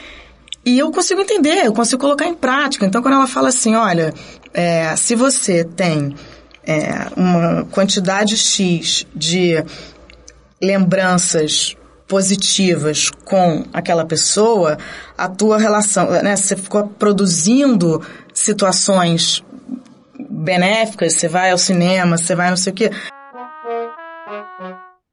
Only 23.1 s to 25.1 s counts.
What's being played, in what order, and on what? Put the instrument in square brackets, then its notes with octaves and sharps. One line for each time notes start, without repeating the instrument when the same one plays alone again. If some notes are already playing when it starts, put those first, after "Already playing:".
Already playing: [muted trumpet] C#4
[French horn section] B3 [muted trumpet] D#4
[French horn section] A#3
[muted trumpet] E4
[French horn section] G#3 [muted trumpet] F#4
[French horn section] F#3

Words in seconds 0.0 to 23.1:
E eu consigo entender, eu consigo colocar em prática. Então, quando ela fala assim, olha, é, se você tem é, uma quantidade X de lembranças positivas com aquela pessoa, a tua relação, né, você ficou produzindo situações benéficas, você vai ao cinema, você vai não sei o quê,